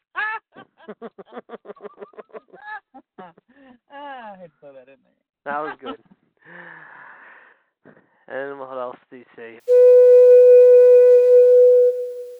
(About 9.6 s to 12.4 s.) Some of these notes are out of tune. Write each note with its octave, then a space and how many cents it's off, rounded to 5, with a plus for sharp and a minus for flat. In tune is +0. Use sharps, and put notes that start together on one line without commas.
B4 +5